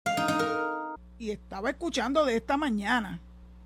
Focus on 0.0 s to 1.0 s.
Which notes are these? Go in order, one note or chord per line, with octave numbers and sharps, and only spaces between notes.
F5
D#4
D#4
A#4